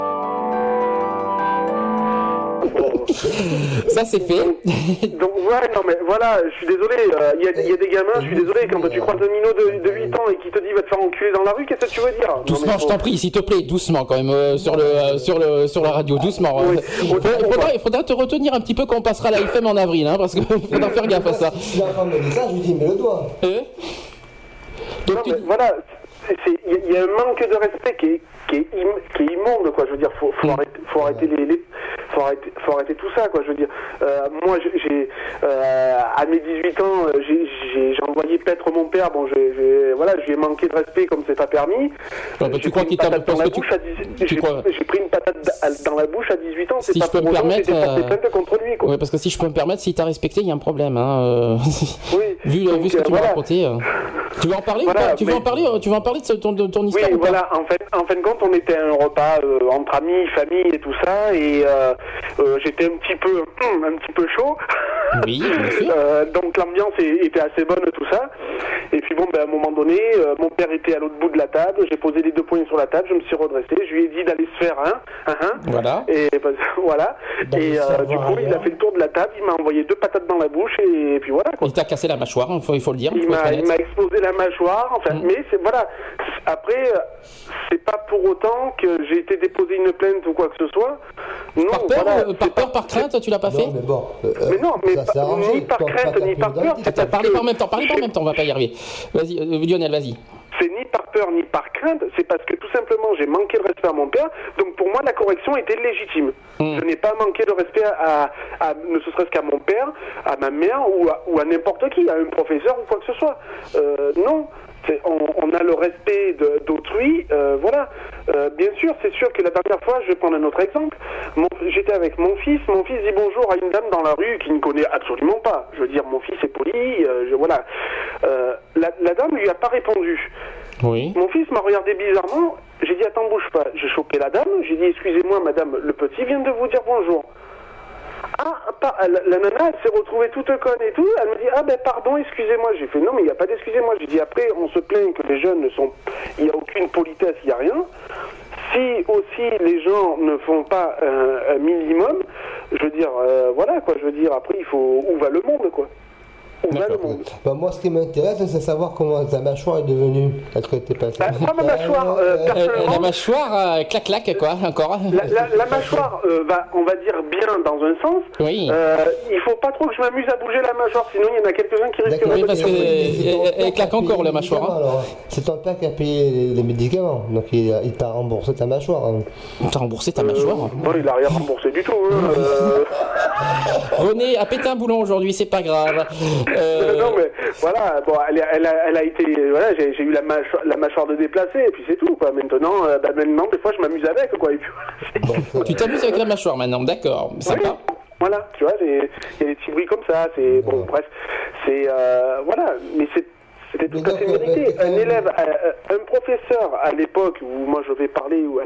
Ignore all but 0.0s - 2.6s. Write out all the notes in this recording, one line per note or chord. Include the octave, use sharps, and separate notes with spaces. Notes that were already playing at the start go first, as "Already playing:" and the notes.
Already playing: G2 D3 A4 D5
B3
A3 E5
B2
B2 G5
E4
G3 B5
G2
D6
G2
D4 B5
E3 G5
A2
A2 D5
B3
E3 D5
G2
G2
A3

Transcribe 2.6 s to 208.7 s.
faut- Ça c'est fait. donc, ouais, non, mais voilà, je suis désolé. euh, Il y, a, il y a des gamins, je suis désolé, quand tu croises un minot de, de 8 ans et qui te dit va te faire enculer dans la rue, qu'est-ce que tu veux dire? Non, mais Doucement, je t'en prie, s'il te plaît, doucement quand même euh, sur le euh, sur le sur la radio, doucement. Oui. Il faudra, il faudra- il faudra te retenir un petit peu quand on passera la FM en avril, hein, parce qu'il faudra faire gaffe à ça. Si l'enfant me dit ça, je lui dis, mais le doigt. Euh Non, mais voilà, il y, a- il y a un manque de respect qui est, qui est, im- qui est immonde, quoi. Je veux dire, faut, faut, arrêter, faut arrêter les, les- faut arrêter, faut arrêter tout ça, quoi. Je veux dire, euh, moi, j'ai- j'ai, euh, à mes 18 ans, euh, j'ai- j'ai j'ai envoyé paître mon père. Bon, j'ai, j'ai- voilà, je lui ai manqué de respect comme c'est pas permis. bah, tu J'ai crois qu'il t'a- dans parce la que tu- bouche à 10 tu j'ai- crois- J'ai pris une patate da- dans la bouche à 18 ans. C'est Si pas je peux me permettre, j'ai euh, contre lui, quoi. Ouais, parce que si je peux me permettre, si t'as respecté, il y a un problème. Hein, euh, Oui. vu, Donc, vu ce que euh, tu m'as raconté. euh. Tu veux en parler ou Voilà, pas? Tu veux en parler euh, Tu veux en parler de ton, de ton histoire Oui, voilà. En fait, en fin de compte, on était à un repas euh, entre amis, famille et tout ça, et euh, euh, j'étais un petit peu, un petit peu chaud. Oui, bien sûr. Donc l'ambiance était assez bonne, tout ça. Et puis bon, ben, à un moment donné, mon père était à l'autre bout de la table. J'ai posé les deux poings sur la table, je me suis redressé. Je lui ai dit d'aller se faire un, un, un. Voilà. Et voilà. Et du coup, il a fait le tour de la table. Il m'a envoyé deux patates dans la bouche et, puis voilà. Quoi. Il t'a cassé la mâchoire, il faut, il faut le dire. Il m'a, explosé la mâchoire, enfin, Mm. mais c'est voilà. Après, euh, c'est pas pour autant que j'ai été déposer une plainte ou quoi que ce soit. Non, Par peur, voilà, euh, par, peur, pas- par crainte, tu l'as pas fait Non, mais bon. euh, Mais non, mais ça pas- ni par crainte, ni par peur, Attends, parlez pas en même temps, parlez pas en même temps, on va pas y arriver. Vas-y, euh, Lionel, vas-y. C'est ni par peur ni par crainte, c'est parce que tout simplement j'ai manqué de respect à mon père. Donc pour moi, la correction était légitime. Mm. Je n'ai pas manqué de respect à, à- ne serait-ce qu'à mon père, à ma mère ou à, ou à n'importe qui, à un professeur ou quoi que ce soit. Euh, non. On, on a le respect d'autrui, euh, voilà. Euh, bien sûr, c'est sûr que la dernière fois, je vais prendre un autre exemple. J'étais avec mon fils, mon fils dit bonjour à une dame dans la rue qui ne connaît absolument pas. Je veux dire, mon fils est poli, euh, je, voilà. La, la dame lui a pas répondu. Mon fils m'a regardé bizarrement. J'ai dit attends bouge pas. J'ai chopé la dame. J'ai dit excusez-moi madame, le petit vient de vous dire bonjour. Ah, pas, la, nana, elle s'est retrouvée toute conne et tout. Elle me dit ah ben pardon, excusez-moi. J'ai fait non mais il n'y a pas d'excusez-moi. J'ai dit après on se plaint que les jeunes ne sont, il n'y a aucune politesse, il n'y a rien. Si aussi les gens ne font pas un, un minimum, je veux dire euh, voilà quoi. Je veux dire après il faut où va le monde quoi. Bah, moi, ce qui m'intéresse, c'est savoir comment ta mâchoire est devenue. Est-ce que t'es passé Bah, moi, ma mâchoire, euh, Euh, Euh, personnellement, la mâchoire, euh, clac clac quoi, encore. La, la- la mâchoire euh, va, on va dire bien dans un sens. Oui. Euh, il faut pas trop que je m'amuse à bouger la mâchoire, sinon il y en a quelques-uns qui risquent. Oui, de parce me que- dire- C'est ton elle- père elle qui a claque encore, la mâchoire, alors. C'est ton père qui a payé les, les médicaments, donc il, il t'a remboursé ta mâchoire. hein. T'as remboursé ta mâchoire. Bon, il a rien remboursé du tout. hein, euh, René a pété un boulon aujourd'hui, c'est pas grave. Euh, non mais voilà, bon, elle, a- elle a, elle a été, voilà, j'ai eu la mâchoire, la mâchoire de déplacer et puis c'est tout quoi. Maintenant, euh, bah, maintenant des fois je m'amuse avec quoi. Et puis, Bon, c'est- tu t'amuses avec la mâchoire maintenant, d'accord, sympa. Oui, Voilà, tu vois, il y a des petits bruits comme ça, c'est bon, bref, c'est euh, voilà, mais c'est C'était tout à fait donc, mérité. euh, Un élève, euh, un professeur à l'époque où moi je vais parler, ou à